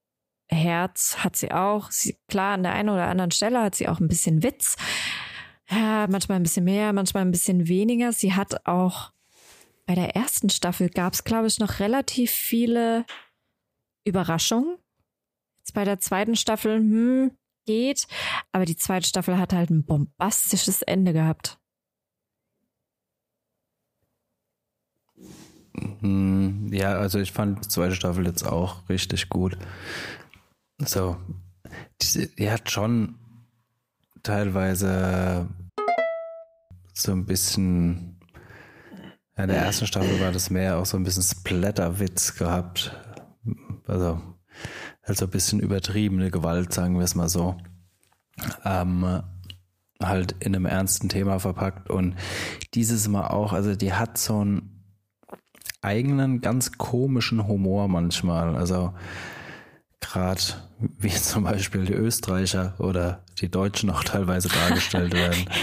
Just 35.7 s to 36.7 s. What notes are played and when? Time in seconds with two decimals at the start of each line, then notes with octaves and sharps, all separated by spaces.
35.78 G#4
35.88 F5
35.98 E5